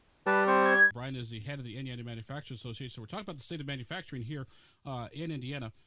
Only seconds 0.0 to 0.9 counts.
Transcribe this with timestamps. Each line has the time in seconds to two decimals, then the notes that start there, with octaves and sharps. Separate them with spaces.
0.27 G3 B4 A5
0.47 C4 C5 C#6
0.65 G#6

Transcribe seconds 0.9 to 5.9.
Brian is the head of the Indiana Manufacturers Association. So we're talking about the state of manufacturing here uh, in Indiana.